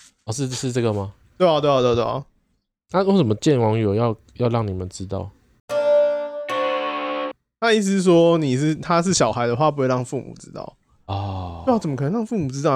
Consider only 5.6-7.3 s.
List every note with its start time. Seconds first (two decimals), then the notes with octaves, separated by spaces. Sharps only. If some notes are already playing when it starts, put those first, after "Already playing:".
5.69 A#3 D4
6.49 D4 F#4 C5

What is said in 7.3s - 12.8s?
他意思是说，你是他是小孩的话，不会让父母知道啊？那怎么可能让父母知道？